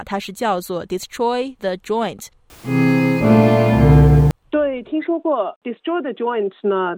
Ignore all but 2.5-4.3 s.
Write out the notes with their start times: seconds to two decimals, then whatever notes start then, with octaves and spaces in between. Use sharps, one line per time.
2.66 C3 E3 G#4
3.23 A#2 G3 A3 D4 F4
3.73 C2 D3